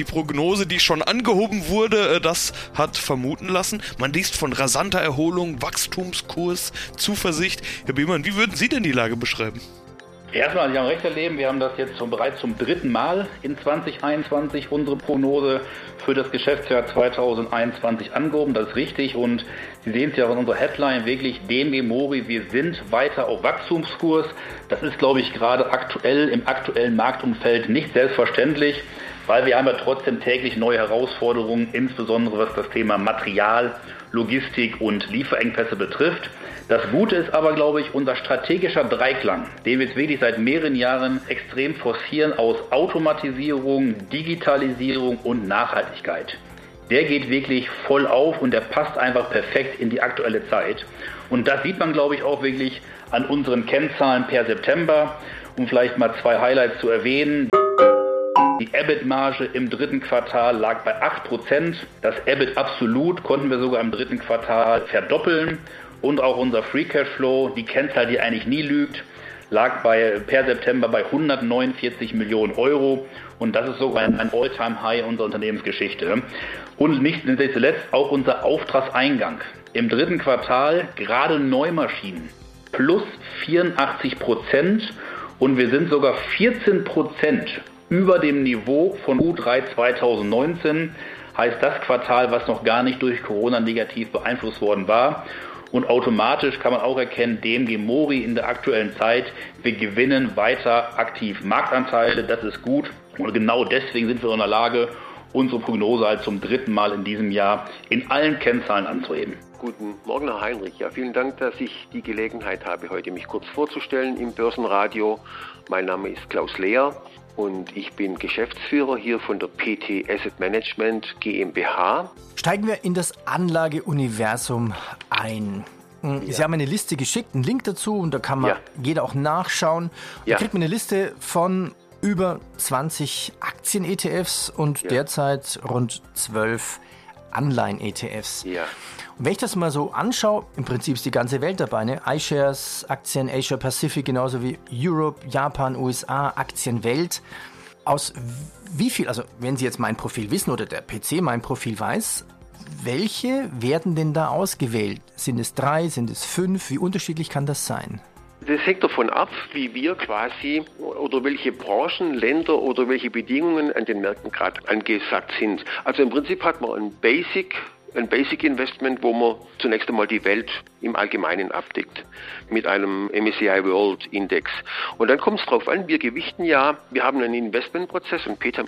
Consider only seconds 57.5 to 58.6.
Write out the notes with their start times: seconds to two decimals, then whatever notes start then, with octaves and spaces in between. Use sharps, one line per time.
57.53 G4 D#5 D#6
57.78 D4 G4 B4 C5 D#6
58.36 C#4 G#5 B5